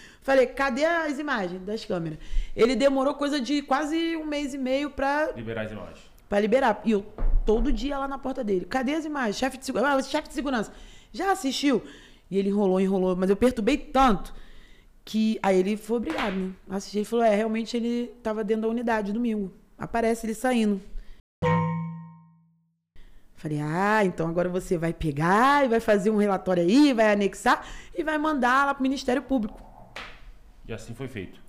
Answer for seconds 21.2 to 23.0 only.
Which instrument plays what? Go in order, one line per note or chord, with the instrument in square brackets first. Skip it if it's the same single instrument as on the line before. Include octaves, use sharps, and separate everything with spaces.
[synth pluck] G#2 E3 A#5 C6 A#6 C#7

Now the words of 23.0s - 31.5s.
Falei, ah, então agora você vai pegar e vai fazer um relatório aí, vai anexar e vai mandar lá pro Ministério Público. E assim foi feito.